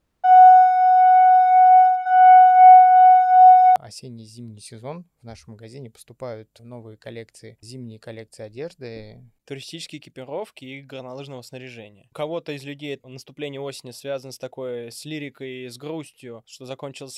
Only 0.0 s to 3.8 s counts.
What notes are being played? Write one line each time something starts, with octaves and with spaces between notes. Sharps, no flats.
F#5
F#5